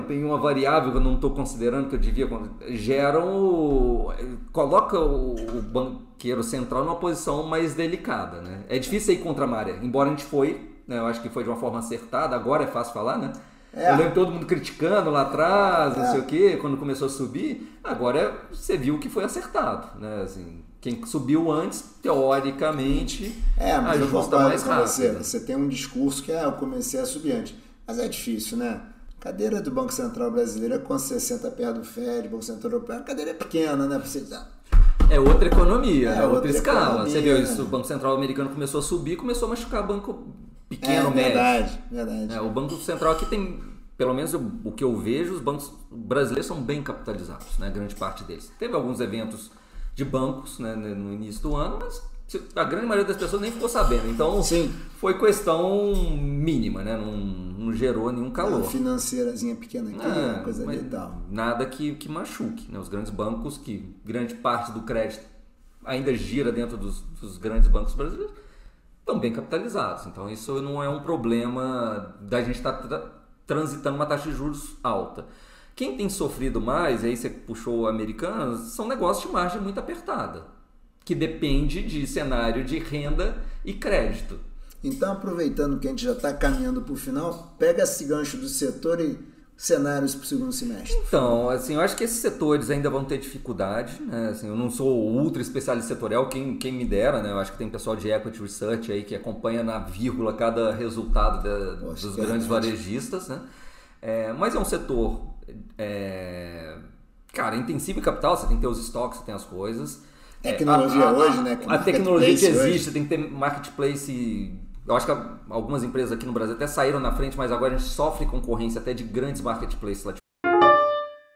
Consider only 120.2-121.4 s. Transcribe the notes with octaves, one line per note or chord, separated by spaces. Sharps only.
F4
G#4
D5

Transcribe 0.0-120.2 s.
Tem uma variável que eu não estou considerando que eu devia geram coloca o, o, banqueiro central numa posição mais delicada, né? É difícil ir contra a maré, embora a gente foi, né, eu acho que foi de uma forma acertada, agora é fácil falar, né? É. Eu lembro todo mundo criticando lá atrás, não é. sei o quê, quando começou a subir. Agora você viu que foi acertado, né? Assim, quem subiu antes, teoricamente, é, mas ajusta mais rápido. Você. você tem um discurso que é, eu comecei a subir antes. Mas é difícil, né? Cadeira do Banco Central Brasileiro é com 60 perto do Fed, Banco Central Europeu, a cadeira é pequena, né? Você, É outra economia, é, é outra, outra, escala. Economia. Você viu isso, o Banco Central americano começou a subir, começou a machucar banco pequeno, é, médio. Verdade, verdade. É, o Banco Central aqui tem, pelo menos o que eu vejo, os bancos brasileiros são bem capitalizados, né? Grande parte deles. Teve alguns eventos de bancos né, no início do ano, mas a grande maioria das pessoas nem ficou sabendo. Então Sim. foi questão mínima, né? Não, não gerou nenhum calor. Uma financeirazinha pequena aqui, É, uma coisa ali e tal. Nada que, que machuque. Né? Os grandes bancos, que grande parte do crédito ainda gira dentro dos, dos grandes bancos brasileiros, estão bem capitalizados. Então isso não é um problema da gente estar tra transitando uma taxa de juros alta. Quem tem sofrido mais, aí você puxou americanos, são negócios de margem muito apertada, que depende de cenário de renda e crédito. Então, aproveitando que a gente já está caminhando para o final, pega esse gancho do setor e cenários para o segundo semestre. Então, assim, eu acho que esses setores ainda vão ter dificuldade, né? Assim, eu não sou ultra especialista setorial, quem, quem me dera, né? Eu acho que tem pessoal de equity research aí que acompanha na vírgula cada resultado da, dos grandes varejistas, né? É, mas é um setor, é, cara, intensivo em capital, você tem que ter os estoques, você tem as coisas. É, Tecnologia hoje, né, A tecnologia que existe, tem que ter marketplace. Eu acho que algumas empresas aqui no Brasil até saíram na frente, mas agora a gente sofre concorrência até de grandes marketplaces lá de